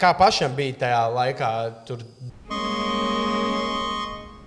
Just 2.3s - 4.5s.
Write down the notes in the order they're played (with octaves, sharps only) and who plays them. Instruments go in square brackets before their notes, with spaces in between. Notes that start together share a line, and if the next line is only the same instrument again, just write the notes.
[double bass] G3 A#3 [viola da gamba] G#3 [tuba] C#4 [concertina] D#5 C6 C#6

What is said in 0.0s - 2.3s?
kā pašam bija tajā laikā tur